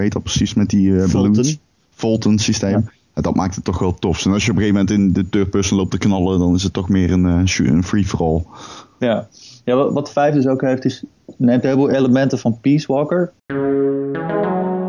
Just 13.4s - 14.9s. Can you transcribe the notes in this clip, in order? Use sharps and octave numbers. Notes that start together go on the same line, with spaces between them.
C#3
E3
G#3
F#3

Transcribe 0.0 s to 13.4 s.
heet dat precies met die eh Fulton. balloons. Fulton systeem. Ja, dat maakt het toch wel tof. En als je op een gegeven moment in de third person loopt te knallen, dan is het toch meer een, een free-for-all. Ja, ja wat, wat 5 dus ook heeft, is neemt een heleboel elementen van Peace Walker.